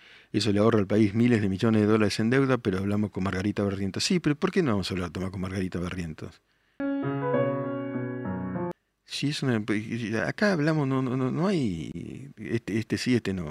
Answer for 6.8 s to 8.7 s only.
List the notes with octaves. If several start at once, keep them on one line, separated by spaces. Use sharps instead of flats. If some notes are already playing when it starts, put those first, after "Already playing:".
Already playing: C#4
C#3
B4
B2 C#5
C#4
B2
F#2
F3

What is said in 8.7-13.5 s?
Si es una, acá hablamos, no, no, no hay este, este sí, este no.